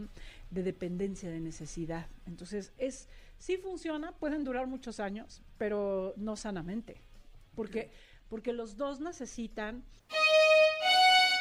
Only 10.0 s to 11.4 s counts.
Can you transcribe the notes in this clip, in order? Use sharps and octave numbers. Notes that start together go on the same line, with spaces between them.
D#5
F#5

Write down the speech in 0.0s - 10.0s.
de dependencia, de necesidad. Entonces, es, sí funciona, pueden durar muchos años, pero no sanamente porque, porque los dos necesitan